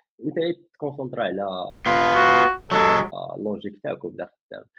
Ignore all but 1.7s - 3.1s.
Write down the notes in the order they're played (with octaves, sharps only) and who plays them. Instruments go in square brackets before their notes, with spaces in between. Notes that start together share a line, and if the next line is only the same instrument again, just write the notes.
[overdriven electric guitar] B3 F4
[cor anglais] F#4
[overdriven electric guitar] F#3 G#3 [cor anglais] A4